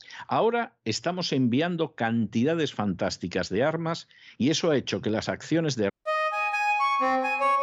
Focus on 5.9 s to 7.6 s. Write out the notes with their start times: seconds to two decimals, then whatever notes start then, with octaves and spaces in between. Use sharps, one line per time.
6.07 D#5
6.32 G#5
6.53 G#5
6.80 C#6
7.01 C4
7.23 G#5
7.40 C#5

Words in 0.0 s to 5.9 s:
Ahora estamos enviando cantidades fantásticas de armas y eso ha hecho que las acciones de